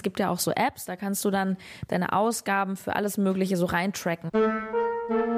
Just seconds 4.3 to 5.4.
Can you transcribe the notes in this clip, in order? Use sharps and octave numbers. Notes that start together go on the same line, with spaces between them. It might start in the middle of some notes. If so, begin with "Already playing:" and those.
A3 A4
A#4
A#3 A4